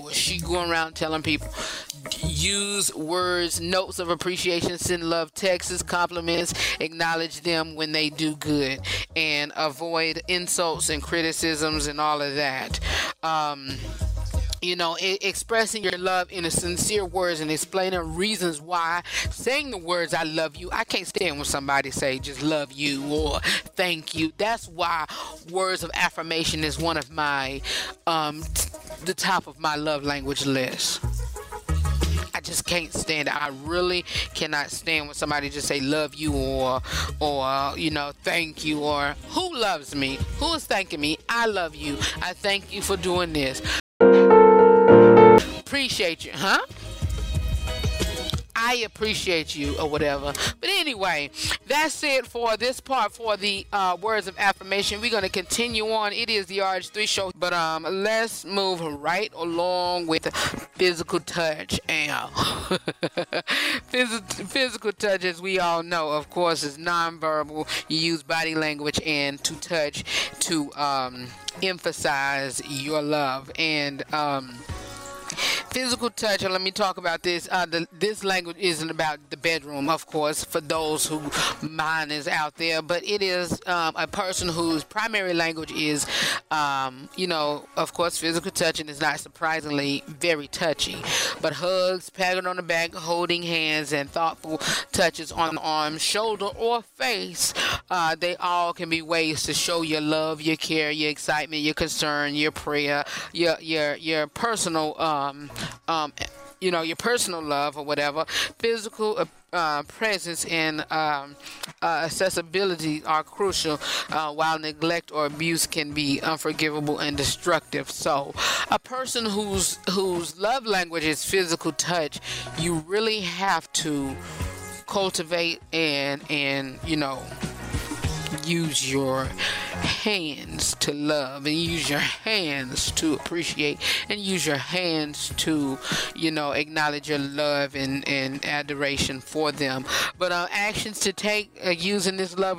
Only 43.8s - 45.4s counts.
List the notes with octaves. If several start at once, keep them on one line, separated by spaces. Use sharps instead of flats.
G3 C4 F4 A#4 C5
A4
A#4
A#2 G3 D4 F4 A#4 C5
A4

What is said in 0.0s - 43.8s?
or she going around telling people. Use words, notes of appreciation, send love texts, compliments, acknowledge them when they do good, and avoid insults and criticisms and all of that. Um, you know, expressing your love in sincere words and explaining reasons why, saying the words "I love you." I can't stand when somebody say just "love you" or "thank you." That's why words of affirmation is one of my, um, t- the top of my love language list just can't stand it. I really cannot stand when somebody just say love you or or you know thank you or who loves me? Who is thanking me? I love you. I thank you for doing this.